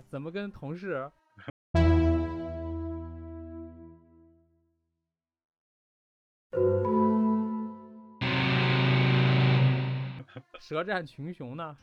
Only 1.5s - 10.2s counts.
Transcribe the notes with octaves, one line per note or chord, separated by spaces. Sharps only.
E2 E4
G2 F#4 B4 C5
A3 B5
C3 F#3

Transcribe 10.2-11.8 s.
舌战群雄呢？